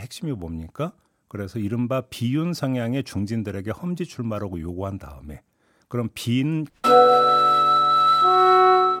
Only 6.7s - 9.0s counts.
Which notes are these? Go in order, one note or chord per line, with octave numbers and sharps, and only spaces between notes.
B2 D3 E6
F#4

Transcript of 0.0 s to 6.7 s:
핵심이 뭡니까? 그래서 이른바 비윤 성향의 중진들에게 험지 출마라고 요구한 다음에 그럼 빈